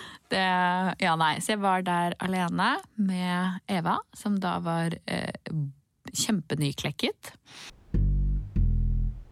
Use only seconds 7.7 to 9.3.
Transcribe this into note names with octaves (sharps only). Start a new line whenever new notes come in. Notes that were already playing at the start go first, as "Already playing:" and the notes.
G1
E1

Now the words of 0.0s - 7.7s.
det, Ja, nei, så jeg var der alene med Eva, som da var eh, kjempenyklekket.